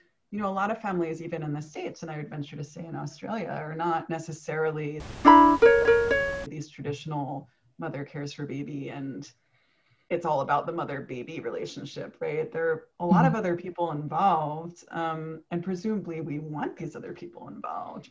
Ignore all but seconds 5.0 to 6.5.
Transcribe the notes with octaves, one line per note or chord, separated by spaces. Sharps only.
D4 E4 A#5 B5
A#4 C#5
A#4 C#5
C#5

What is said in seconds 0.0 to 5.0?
you know, a lot of families, even in the States, and I would venture to say in Australia, are not necessarily